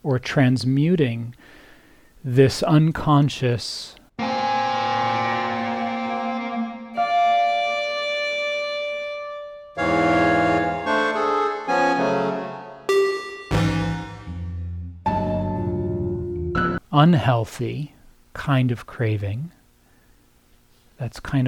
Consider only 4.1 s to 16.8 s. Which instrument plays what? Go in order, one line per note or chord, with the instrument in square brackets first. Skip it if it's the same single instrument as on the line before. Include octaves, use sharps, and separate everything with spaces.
[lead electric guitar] A#3 G#5 [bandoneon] C4
[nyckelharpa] D5 [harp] F5
[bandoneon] E2 G#2 E3 C#5 F5
A3 D4 C5 C#6
G#4 A4
F3 B3 C#4 G#5
C#3 F#3 A3
[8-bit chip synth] G4
A1 G#2 E3
[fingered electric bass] F2
[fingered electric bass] G1 A#3 [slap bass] D2 G2 F#3 [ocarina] D#5 [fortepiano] A5
[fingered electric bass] E1 C#2 A#2 [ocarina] F4
[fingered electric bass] E2
[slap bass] F1 F3 B3 [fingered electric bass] C#2 A#2 C#3 [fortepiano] E6 F#6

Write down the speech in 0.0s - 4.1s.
or transmuting this unconscious,